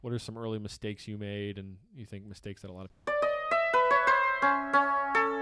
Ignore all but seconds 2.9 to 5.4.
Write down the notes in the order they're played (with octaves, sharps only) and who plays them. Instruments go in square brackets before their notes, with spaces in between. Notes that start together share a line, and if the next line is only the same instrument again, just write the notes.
[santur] D5
D#5
E5
B4
C#5
C5
C#4
C#4
A4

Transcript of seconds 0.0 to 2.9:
What are some early mistakes you made, and you think mistakes that a lot of